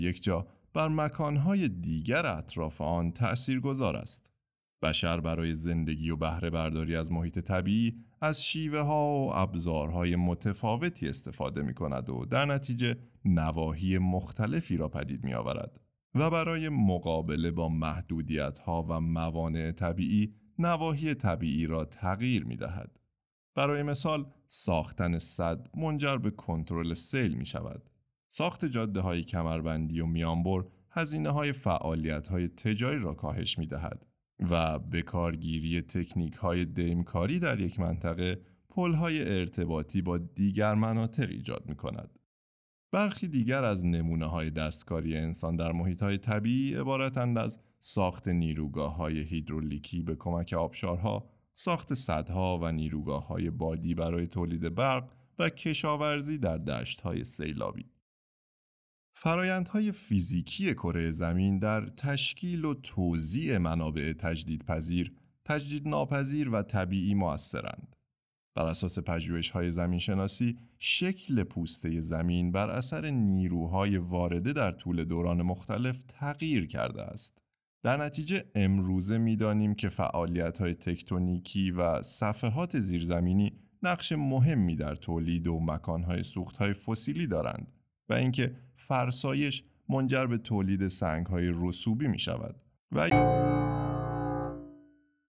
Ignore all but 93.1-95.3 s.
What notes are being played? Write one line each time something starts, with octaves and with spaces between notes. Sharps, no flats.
A#1 D3 C5 F#5 C#7